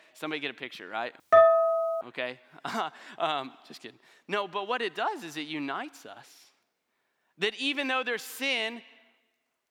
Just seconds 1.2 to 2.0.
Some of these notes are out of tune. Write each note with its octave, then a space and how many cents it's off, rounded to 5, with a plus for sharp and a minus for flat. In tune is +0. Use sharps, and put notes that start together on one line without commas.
E5 +0 D#6 +25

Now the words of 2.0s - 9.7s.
Okay? um, just kidding. No, but what it does is it unites us. That even though there's sin,